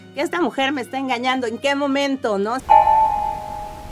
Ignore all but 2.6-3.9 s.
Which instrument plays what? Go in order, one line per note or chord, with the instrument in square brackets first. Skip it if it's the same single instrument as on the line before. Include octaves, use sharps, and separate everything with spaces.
[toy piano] D#5 F#5 G#5 A5 C6